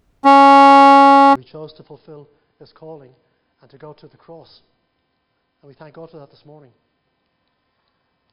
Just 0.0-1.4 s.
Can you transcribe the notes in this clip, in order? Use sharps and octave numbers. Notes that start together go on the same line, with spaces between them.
C#4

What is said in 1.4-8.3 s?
He chose to fulfill his calling and to go to the cross. And we thank God for that this morning.